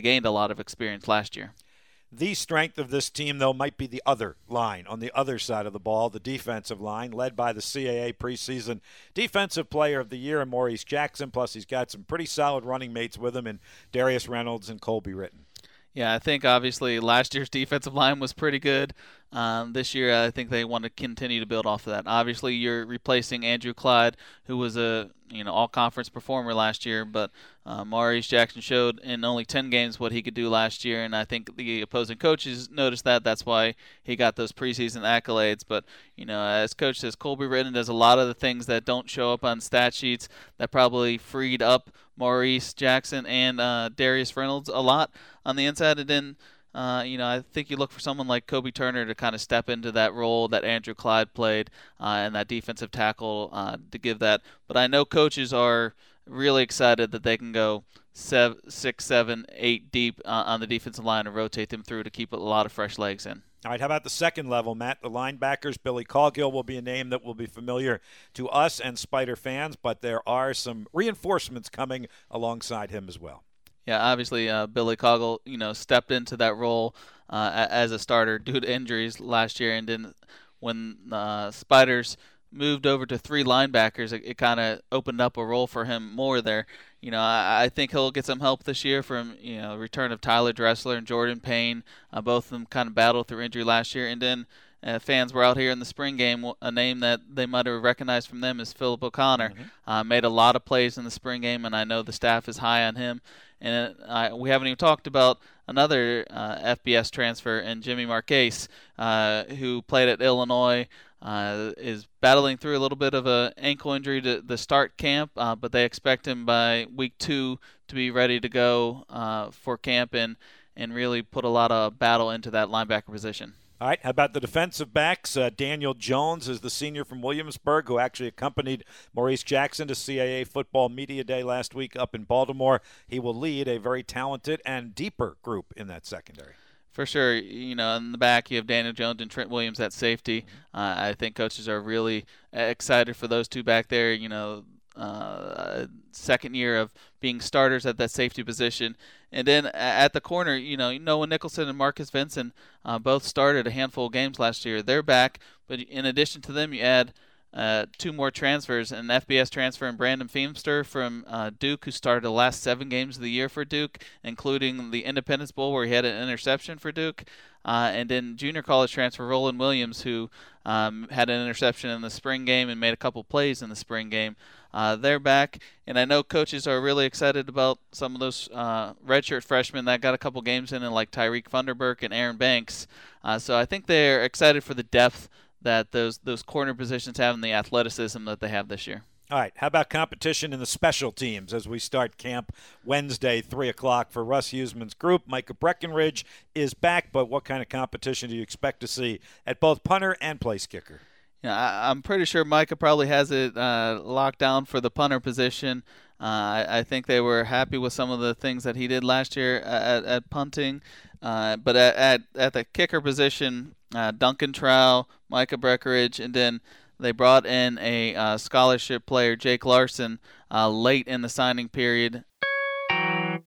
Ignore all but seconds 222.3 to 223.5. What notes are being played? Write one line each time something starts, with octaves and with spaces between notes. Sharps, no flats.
C#5
E3 F#3 F#4 G5 A#5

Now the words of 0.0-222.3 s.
gained a lot of experience last year. The strength of this team, though, might be the other line on the other side of the ball, the defensive line, led by the CAA preseason defensive player of the year, Maurice Jackson. Plus, he's got some pretty solid running mates with him in Darius Reynolds and Colby Ritten. Yeah, I think obviously last year's defensive line was pretty good. Um, this year, I think they want to continue to build off of that. Obviously, you're replacing Andrew Clyde, who was a you know all conference performer last year, but uh, Maurice Jackson showed in only 10 games what he could do last year, and I think the opposing coaches noticed that. That's why he got those preseason accolades. But you know, as coach says, Colby Ritten does a lot of the things that don't show up on stat sheets that probably freed up Maurice Jackson and uh, Darius Reynolds a lot on the inside, and then uh, you know, I think you look for someone like Kobe Turner to kind of step into that role that Andrew Clyde played uh, and that defensive tackle uh, to give that. But I know coaches are really excited that they can go seven, six, seven, eight deep uh, on the defensive line and rotate them through to keep a lot of fresh legs in. All right, how about the second level, Matt? The linebackers, Billy Coghill will be a name that will be familiar to us and Spider fans, but there are some reinforcements coming alongside him as well. Yeah, obviously uh, Billy Coghill, you know, stepped into that role uh, as a starter due to injuries last year, and then when uh, Spiders moved over to three linebackers, it, it kind of opened up a role for him more there. You know, I, I, think he'll get some help this year from you know return of Tyler Dressler and Jordan Payne. Uh, both of them kind of battled through injury last year, and then uh, fans were out here in the spring game. A name that they might have recognized from them is Philip O'Connor. Mm-hmm. Uh, made a lot of plays in the spring game, and I know the staff is high on him. And uh, we haven't even talked about another uh, FBS transfer and Jimmy Marquez, uh, who played at Illinois. Uh, is battling through a little bit of a ankle injury to the start camp, uh, but they expect him by week two to be ready to go uh, for camp and and really put a lot of battle into that linebacker position. All right. How about the defensive backs? Uh, Daniel Jones is the senior from Williamsburg who actually accompanied Maurice Jackson to CAA Football Media Day last week up in Baltimore. He will lead a very talented and deeper group in that secondary. For sure, you know, in the back you have Daniel Jones and Trent Williams at safety. Uh, I think coaches are really excited for those two back there. You know, uh, second year of being starters at that safety position. And then at the corner, you know, Noah Nicholson and Marcus Vincent uh, both started a handful of games last year. They're back, but in addition to them, you add uh, two more transfers an FBS transfer and Brandon Feemster from uh, Duke, who started the last seven games of the year for Duke, including the Independence Bowl where he had an interception for Duke. Uh, and then junior college transfer Roland Williams, who um, had an interception in the spring game and made a couple plays in the spring game. Uh, they're back, and I know coaches are really excited about some of those uh, redshirt freshmen that got a couple games in, and like Tyreek Funderburk and Aaron Banks. So I think they're excited for the depth that those those corner positions have and the athleticism that they have this year. All right. How about competition in the special teams as we start camp Wednesday, 3 o'clock for Russ Huesman's group? Micah Breckenridge is back, but what kind of competition do you expect to see at both punter and place kicker? Yeah, I, am pretty sure Micah probably has it uh, locked down for the punter position. Uh, I, I, think they were happy with some of the things that he did last year at, at punting. Uh, but at, at, at, the kicker position, uh, Duncan Trow, Micah Breckenridge, and then they brought in a uh, scholarship player, Jake Larson, uh, late in the signing period